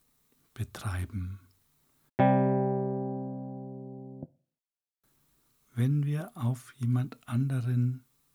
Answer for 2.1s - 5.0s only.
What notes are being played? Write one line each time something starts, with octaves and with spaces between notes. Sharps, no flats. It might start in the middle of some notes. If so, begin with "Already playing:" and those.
C3 G3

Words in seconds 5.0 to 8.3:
wenn wir auf jemand anderen